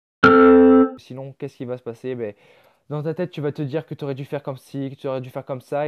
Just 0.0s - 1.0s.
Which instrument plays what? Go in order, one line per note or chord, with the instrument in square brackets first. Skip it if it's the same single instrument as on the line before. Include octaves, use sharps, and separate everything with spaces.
[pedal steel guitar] C4 A4 F6